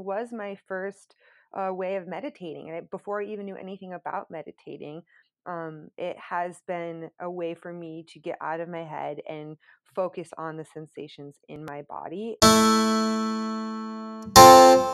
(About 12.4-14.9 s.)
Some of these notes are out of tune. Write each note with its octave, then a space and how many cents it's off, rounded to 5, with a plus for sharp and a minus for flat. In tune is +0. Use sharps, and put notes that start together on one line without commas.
A3 +0 E4 +0
C4 +0 F4 +0 A4 -5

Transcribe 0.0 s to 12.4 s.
was my first uh, way of meditating. And before I even knew anything about meditating, um, it has been a way for me to get out of my head and focus on the sensations in my body.